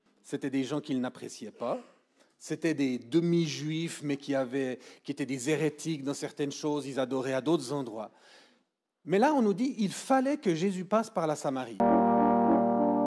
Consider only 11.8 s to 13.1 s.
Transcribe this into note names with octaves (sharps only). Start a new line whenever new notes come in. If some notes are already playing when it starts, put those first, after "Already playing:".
Already playing: A#2 G3 A#3
C#4 E4
D4
C#4 E4
D4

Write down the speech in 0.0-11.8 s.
c'était des gens qu'ils n'appréciaient pas, c'était des demi-juifs mais qui, étaient des hérétiques dans certaines choses, ils adoraient à d'autres endroits. Mais là, on nous dit il fallait que Jésus passe par la Samarie.